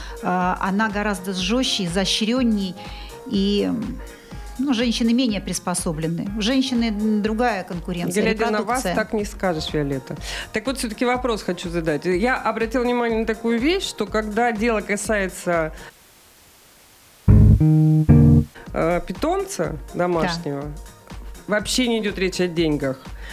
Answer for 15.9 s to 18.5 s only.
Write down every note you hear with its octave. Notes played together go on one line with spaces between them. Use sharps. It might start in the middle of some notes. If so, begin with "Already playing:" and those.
G#1 D2 G#3
D#3
E1 D3 A#3